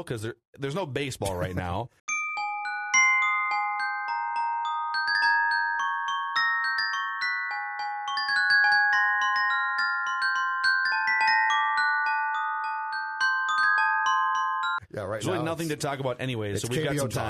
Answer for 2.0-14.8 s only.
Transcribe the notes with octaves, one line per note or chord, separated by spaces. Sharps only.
D#6 D7
G#5
F#6
C6 C7
D#6
G#5
G6
A#5
A#5
D#6
G6
G#6
A6
A#5 G#6
G6
C#6
C#6
E6 A#6
G6
A6
C#6
F#6 B6
G#5
G#5
C#6
A6
G#6
F#6
G#6
G#5
G#6
C6 A#6
C6
A#6
F6
F6 A6
C6
G6
C6
F#6 G6
A6
A5
B6
A5
A#6
D6
F#6
A5
D#6
A5
G6
C6 G6
D#6
G6
G#6
A5
C6
C6
F6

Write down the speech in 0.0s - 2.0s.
because there, there's no baseball right now.